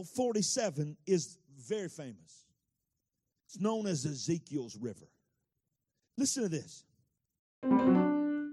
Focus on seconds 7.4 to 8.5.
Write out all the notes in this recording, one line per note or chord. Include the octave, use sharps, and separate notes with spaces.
C4
G3
C4
F#3
D4